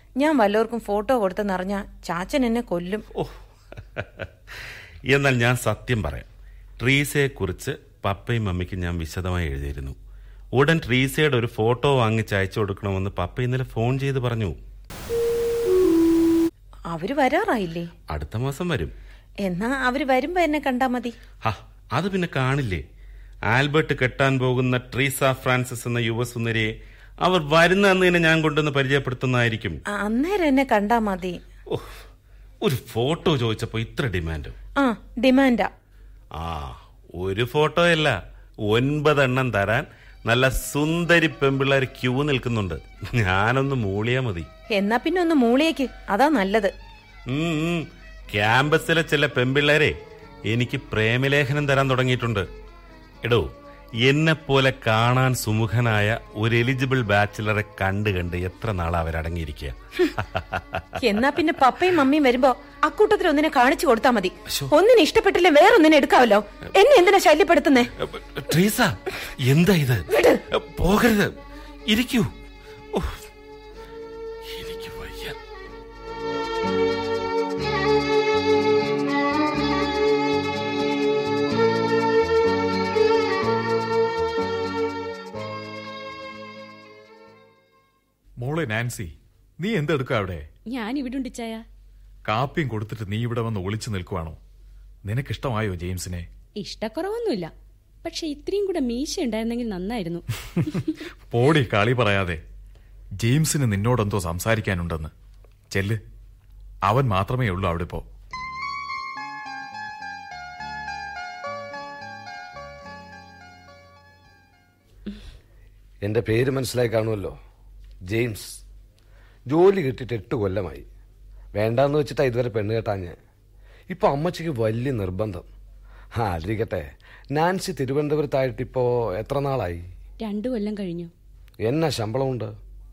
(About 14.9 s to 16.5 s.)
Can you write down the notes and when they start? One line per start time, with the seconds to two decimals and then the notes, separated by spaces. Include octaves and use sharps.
15.09 A#4
15.65 F#4
15.83 E4